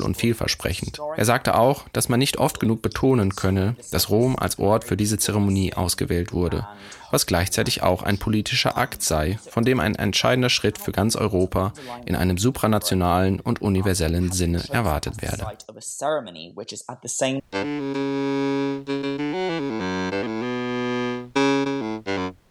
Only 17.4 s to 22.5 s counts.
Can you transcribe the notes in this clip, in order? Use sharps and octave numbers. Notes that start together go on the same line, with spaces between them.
G2
D3
C#3
C#3
C#3
C#3
D3
F#3
E3
C#3
A2
F#2
G2
B2
A2
B2
C#3
C#3
A2
G2
F#2